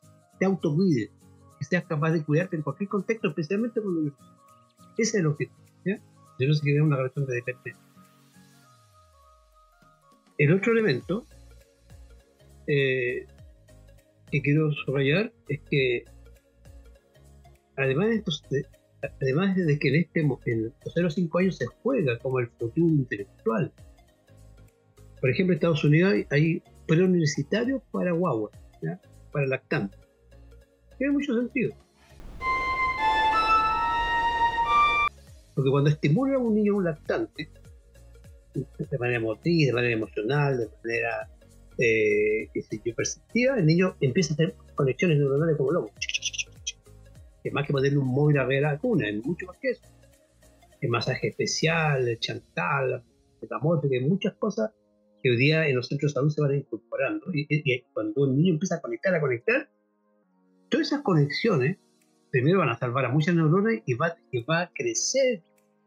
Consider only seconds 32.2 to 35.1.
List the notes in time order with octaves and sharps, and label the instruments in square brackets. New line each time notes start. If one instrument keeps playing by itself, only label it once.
[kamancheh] C6
A5
E6
A#5
D6